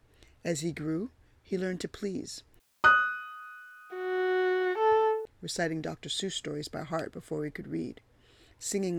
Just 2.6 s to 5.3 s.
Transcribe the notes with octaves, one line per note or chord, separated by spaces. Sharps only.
D#6 F#6
F#4
A4